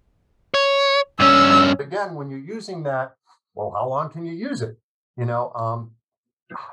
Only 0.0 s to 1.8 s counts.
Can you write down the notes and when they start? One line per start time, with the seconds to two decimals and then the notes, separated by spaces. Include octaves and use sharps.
0.54 C#5
1.20 G2 C#4 E6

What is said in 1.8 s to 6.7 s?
again, when you're using that, well, how long can you use it? You know, um,